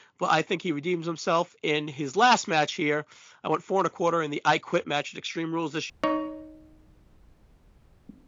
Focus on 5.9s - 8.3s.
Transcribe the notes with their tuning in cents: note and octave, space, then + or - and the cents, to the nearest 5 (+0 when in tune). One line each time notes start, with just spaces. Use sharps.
D#4 +0 C#5 +20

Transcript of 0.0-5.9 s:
But I think he redeems himself in his last match here. I went four and a quarter in the I Quit match at Extreme Rules this